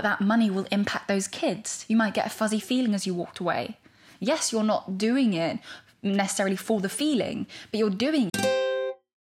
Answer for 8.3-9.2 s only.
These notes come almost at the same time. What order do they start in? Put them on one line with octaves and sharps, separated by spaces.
G4 G5 C5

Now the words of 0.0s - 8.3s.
that money will impact those kids. You might get a fuzzy feeling as you walked away. Yes, you're not doing it necessarily for the feeling, but you're doing